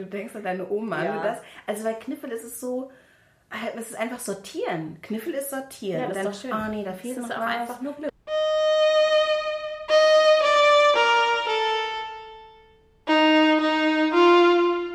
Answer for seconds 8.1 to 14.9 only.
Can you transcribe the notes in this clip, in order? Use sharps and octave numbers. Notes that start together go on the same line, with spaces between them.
D#5
D#5
D5
A#4
A4
D#4
D#4
F4